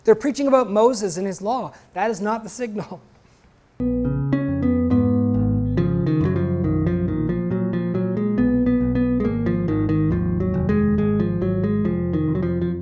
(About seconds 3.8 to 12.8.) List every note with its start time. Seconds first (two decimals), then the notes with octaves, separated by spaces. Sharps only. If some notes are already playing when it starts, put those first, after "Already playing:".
Already playing: A#1 B3
4.05 C#3
4.33 C#4
4.48 F2
4.63 B3
4.90 G#2 B3
5.34 G#1
5.77 C#3 F3
6.06 D#3
6.21 F#2 F#3
6.36 F3
6.64 B1 D#3
6.87 F3
7.08 A#2 D#3
7.29 F3
7.51 A#2 F#3
7.73 F3
7.94 A#2 F#3
8.17 G#3
8.38 B1 B3
8.66 B3
8.81 B1
8.95 B3
9.20 G#3
9.24 G#1 A#3
9.46 F3
9.68 G#1 D#3
9.89 D#3
10.11 D#2 F3
10.40 F#3
10.54 F1
10.69 G#3
10.98 G#1 G#3
11.20 F3
11.41 G#1 F#3
11.64 G#3
11.85 F1 F3
12.13 D#3
12.28 F2
12.35 F#3
12.43 F3
12.62 F3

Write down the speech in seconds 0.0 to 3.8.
They're preaching about Moses and his law. That is not the signal.